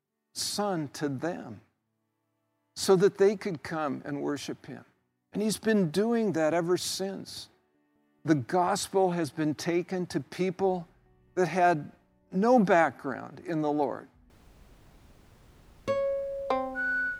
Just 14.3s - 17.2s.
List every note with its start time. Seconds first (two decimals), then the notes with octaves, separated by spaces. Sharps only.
15.88 C#5
16.50 C4
16.76 F#6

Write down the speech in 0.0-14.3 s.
son to them so that they could come and worship him. And he's been doing that ever since. The gospel has been taken to people that had no background in the Lord,